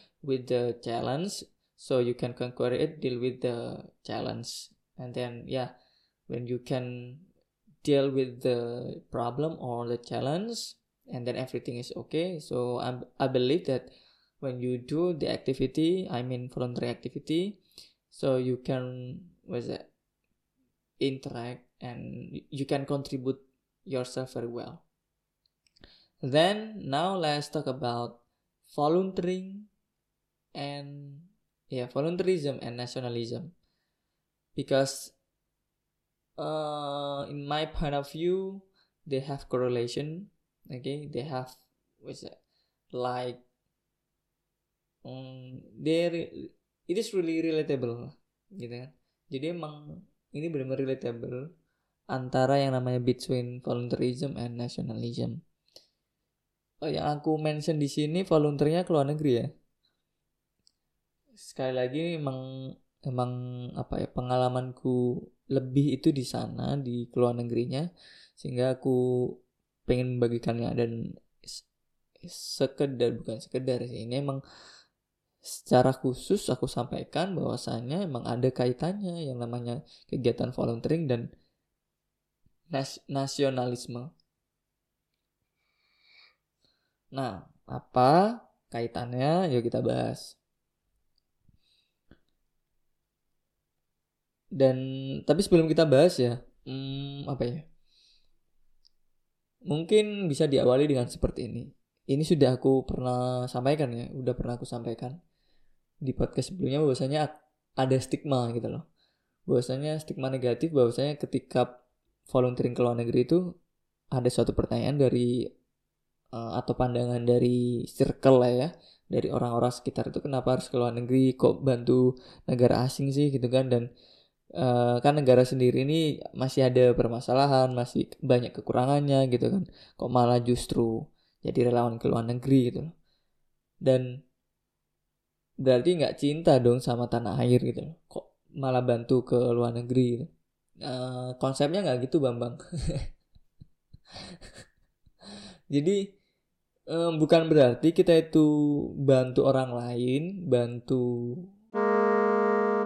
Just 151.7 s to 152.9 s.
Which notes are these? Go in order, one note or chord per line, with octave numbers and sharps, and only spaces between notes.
G#3 A#3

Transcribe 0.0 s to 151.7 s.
with the challenge so you can conquer it deal with the challenge. And then yeah when you can deal with the problem or the challenge and then everything is okay. So I, I believe that when you do the activity I mean voluntary activity so you can was it? Interact and you can contribute yourself very well. Then now let's talk about volunteering and yeah volunteerism and nationalism. Because uh, in my point of view they have correlation okay? They have what's it? Like um, they it is really relatable gitu kan. Jadi emang ini benar-benar relatable antara yang namanya between volunteerism and nationalism. Oh yang aku mention di sini volunteernya ke luar negeri ya. Sekali lagi emang emang apa ya pengalamanku lebih itu di sana di luar negerinya sehingga aku pengen membagikannya. Dan sekedar bukan sekedar sih ini emang secara khusus aku sampaikan bahwasanya emang ada kaitannya yang namanya kegiatan volunteering dan nas nasionalisme. Nah, apa kaitannya? Yuk kita bahas. Dan tapi sebelum kita bahas ya, hmm, apa ya? Mungkin bisa diawali dengan seperti ini. Ini sudah aku pernah sampaikan ya, udah pernah aku sampaikan di podcast sebelumnya bahwasanya ada stigma gitu loh. Bahwasanya stigma negatif bahwasanya ketika volunteering ke luar negeri itu ada suatu pertanyaan dari uh, atau pandangan dari circle lah ya dari orang-orang sekitar itu kenapa harus ke luar negeri kok bantu negara asing sih gitu kan. Dan uh, kan negara sendiri ini masih ada permasalahan masih banyak kekurangannya gitu kan. Kok malah justru jadi relawan ke luar negeri gitu dan berarti nggak cinta dong sama tanah air gitu kok malah bantu ke luar negeri gitu. uh, konsepnya nggak gitu bambang jadi um, bukan berarti kita itu bantu orang lain, bantu